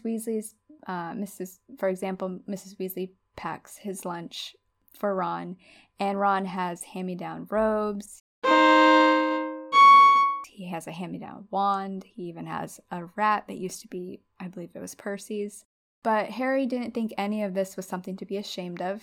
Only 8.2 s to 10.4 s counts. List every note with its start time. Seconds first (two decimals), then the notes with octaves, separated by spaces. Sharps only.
8.44 D#4 C5
9.73 C#6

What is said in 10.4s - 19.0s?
He has a hand-me-down wand. He even has a rat that used to be, I believe it was Percy's. But Harry didn't think any of this was something to be ashamed of.